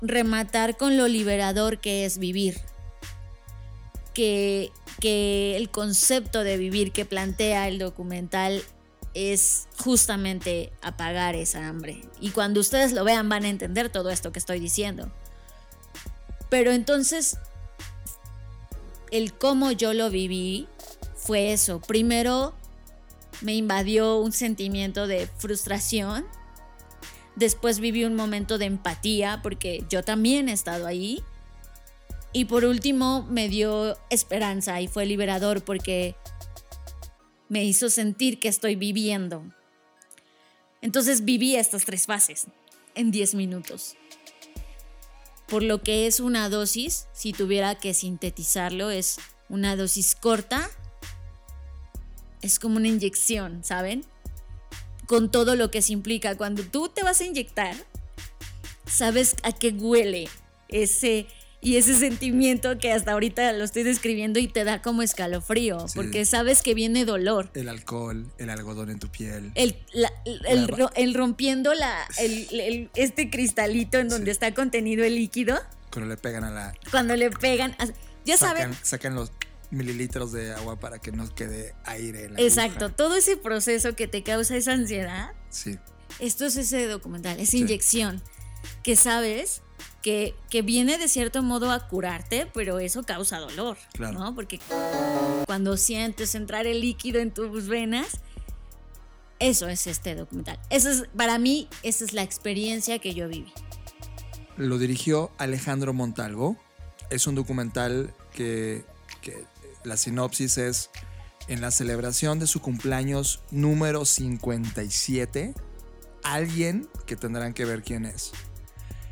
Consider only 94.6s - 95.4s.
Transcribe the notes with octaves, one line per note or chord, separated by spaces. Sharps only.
E3 C#4
D3 C#4
C#3